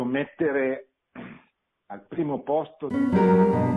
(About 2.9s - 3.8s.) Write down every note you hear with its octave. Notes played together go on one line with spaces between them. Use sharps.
B3 C#4
F#3 G3 G4 A#4
G2 B2 B3